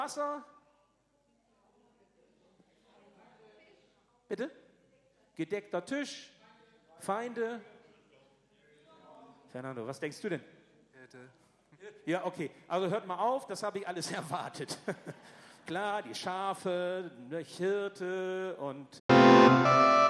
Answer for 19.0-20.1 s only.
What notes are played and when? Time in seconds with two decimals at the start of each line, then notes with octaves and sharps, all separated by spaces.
19.09 C3 A3 B3 C4 F4 G4
19.65 D5 E5